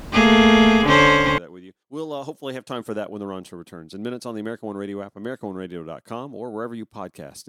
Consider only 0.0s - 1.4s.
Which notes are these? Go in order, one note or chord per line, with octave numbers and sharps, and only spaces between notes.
A3 A#3 G#4
D3 C#4 C5